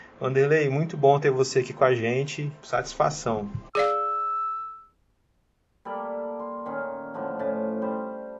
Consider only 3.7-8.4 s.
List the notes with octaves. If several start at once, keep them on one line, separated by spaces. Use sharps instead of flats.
G#4 D5 F5 E6
G3 A#3 A4 D5
C6
A#2 D#3 C#4
A2 D3 F3 D4
A2 C#4 A5
G3 C5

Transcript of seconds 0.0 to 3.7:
Vanderlei, muito bom ter você aqui com a gente. Satisfação.